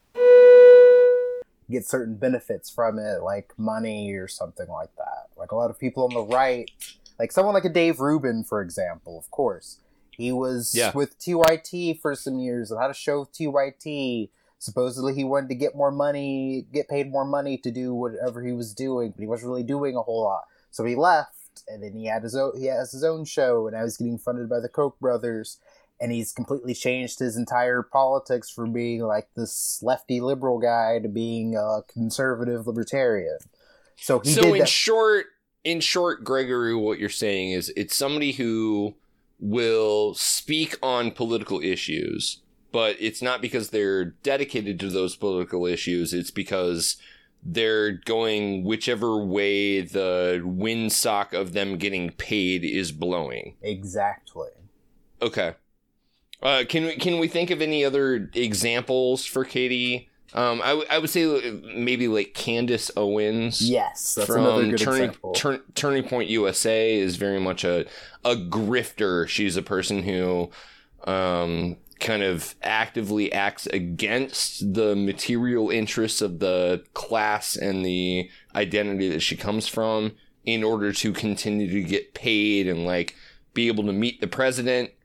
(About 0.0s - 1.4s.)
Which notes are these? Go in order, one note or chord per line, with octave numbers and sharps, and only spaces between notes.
B4